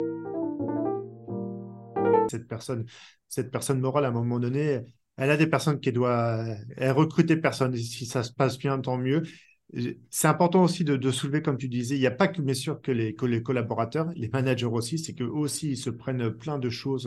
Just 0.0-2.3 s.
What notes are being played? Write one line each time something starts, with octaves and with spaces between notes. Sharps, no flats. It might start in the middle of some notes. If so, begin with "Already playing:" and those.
Already playing: A2 E3 A#3 A#4
G4
E4
D4
A#2 A3 C#4 D4
E4
G4
A#2 G3 A#3
A2 G3 A#3 G4
A#4
A4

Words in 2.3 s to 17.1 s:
Cette personne, cette personne morale, à un moment donné, elle a des personnes qui doit, elle recrute des personnes. Si ça se passe bien, tant mieux c'est important aussi de, soulever, comme tu disais, il n'y a pas que, bien sûr, que les, collaborateurs, les managers aussi, c'est qu'eux aussi, ils se prennent plein de choses,